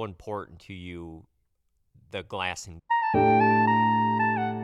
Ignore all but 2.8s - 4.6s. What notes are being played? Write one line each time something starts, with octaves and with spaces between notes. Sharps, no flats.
A#5
A5
A2 A3 D4 G4 G5
A5
A#5
A5
F#5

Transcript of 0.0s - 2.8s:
important to you, the glassing